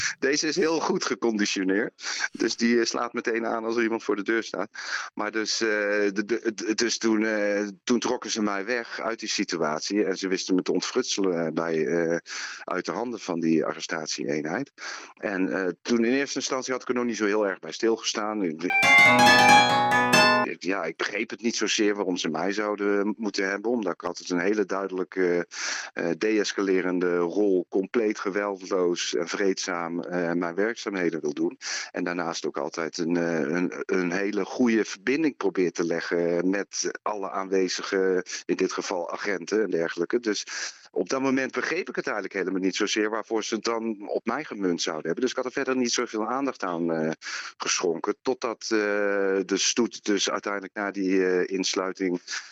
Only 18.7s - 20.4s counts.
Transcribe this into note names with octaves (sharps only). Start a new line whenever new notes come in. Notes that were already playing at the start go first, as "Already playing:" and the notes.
Already playing: G5
C#4 F5
F#5
B2
G#5
B3 A5
G5
F#3 G#5
F#3
B3
G#3 A5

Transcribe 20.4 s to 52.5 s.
Ja, ik begreep het niet zozeer waarom ze mij zouden moeten hebben. Omdat ik altijd een hele duidelijke de-escalerende rol compleet compleet geweldloos en vreedzaam uh, mijn werkzaamheden wil doen. En daarnaast ook altijd een, uh, een, een, hele goede verbinding probeert te leggen met alle aanwezige, in dit geval agenten en dergelijke. Dus op dat moment begreep ik het eigenlijk helemaal niet zozeer waarvoor ze het dan op mij gemunt zouden hebben. Dus ik had er verder niet zoveel aandacht aan uh, geschonken. Totdat de stoet dus uiteindelijk na die insluiting